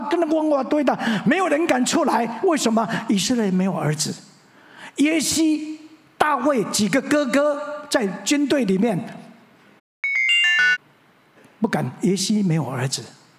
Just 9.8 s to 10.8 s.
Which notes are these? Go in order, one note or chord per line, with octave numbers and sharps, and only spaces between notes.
C#7
C7
F7
A6
F#6